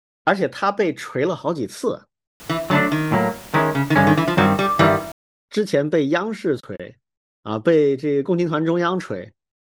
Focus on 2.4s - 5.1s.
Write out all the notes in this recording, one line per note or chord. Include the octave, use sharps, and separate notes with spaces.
E3
D3 F#3 A3 D4
D#3
A2 F#3 A#3
D#3 E3 G#3 C#4
C#3
D#3
G2 D3 E3 G#3 C#4
D#3
E3
F3
G2 D#3 F#3 G3 C4
G3
G2 D#3 E3 G3 B3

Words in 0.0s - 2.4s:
而且它被锤了好几次，